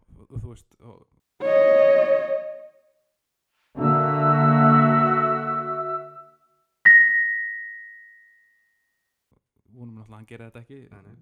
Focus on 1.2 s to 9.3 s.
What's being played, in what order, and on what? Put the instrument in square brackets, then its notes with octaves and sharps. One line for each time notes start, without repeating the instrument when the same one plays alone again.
[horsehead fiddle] C#5 D#5
[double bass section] D3 A#3 [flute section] F#4 E5 E6
[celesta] A#6 B6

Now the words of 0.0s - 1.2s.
þú veist